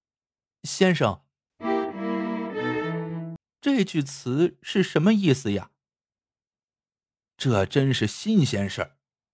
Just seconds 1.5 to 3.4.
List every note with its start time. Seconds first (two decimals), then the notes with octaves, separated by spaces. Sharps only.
1.61 A#3 E4 G4
1.93 G3 A#3 E4
2.54 B2 D#4 A4
2.83 E3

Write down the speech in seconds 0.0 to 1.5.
：“先生，